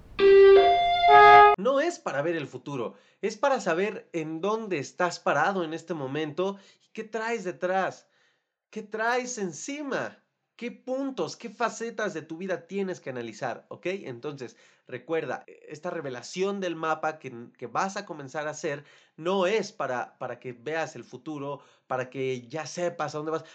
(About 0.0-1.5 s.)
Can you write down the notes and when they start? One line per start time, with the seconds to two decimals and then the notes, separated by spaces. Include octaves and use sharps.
0.20 G4
0.57 F5
1.09 G#4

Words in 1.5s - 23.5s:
No es para ver el futuro, es para saber en dónde estás parado en este momento y qué traes detrás, qué traes encima. ¿Qué puntos, qué facetas de tu vida tienes que analizar? ¿Ok? Entonces, recuerda, esta revelación del mapa que, que, vas a comenzar a hacer no es para, para que veas el futuro, para que ya sepas a dónde vas,